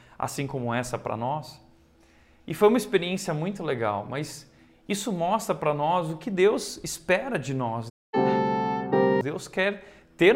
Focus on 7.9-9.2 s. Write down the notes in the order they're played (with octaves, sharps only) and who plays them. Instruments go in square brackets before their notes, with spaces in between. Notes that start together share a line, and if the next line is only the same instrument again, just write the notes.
[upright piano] D2 C3 G3 C4 G4 [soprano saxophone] A4
[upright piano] D2 C3 G3 C4 G4 [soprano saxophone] A#4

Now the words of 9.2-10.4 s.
Deus quer ter